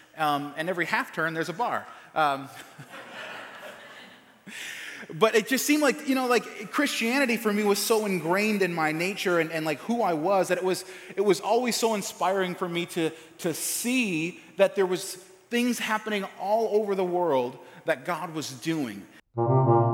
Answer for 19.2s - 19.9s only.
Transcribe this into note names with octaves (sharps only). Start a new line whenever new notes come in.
A#2
C3
A#2